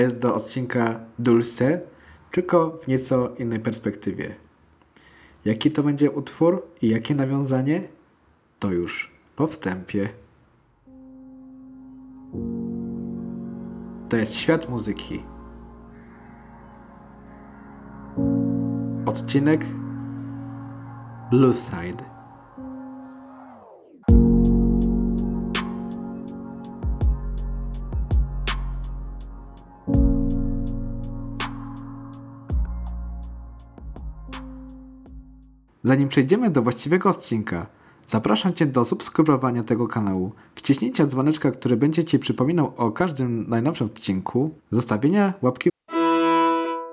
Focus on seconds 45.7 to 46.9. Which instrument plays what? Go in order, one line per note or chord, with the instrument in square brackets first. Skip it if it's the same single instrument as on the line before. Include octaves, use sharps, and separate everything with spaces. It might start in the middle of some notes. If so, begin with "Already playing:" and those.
[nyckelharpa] E4 B4